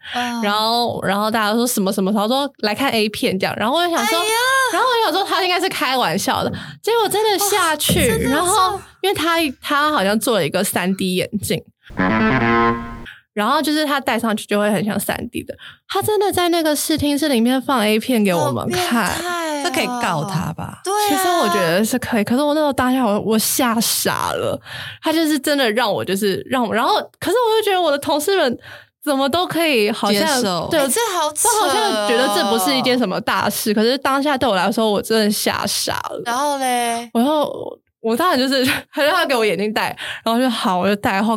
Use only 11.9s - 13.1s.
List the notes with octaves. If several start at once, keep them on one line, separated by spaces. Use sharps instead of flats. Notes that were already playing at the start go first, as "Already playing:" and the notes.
F#2
A2
A3
C3
A#2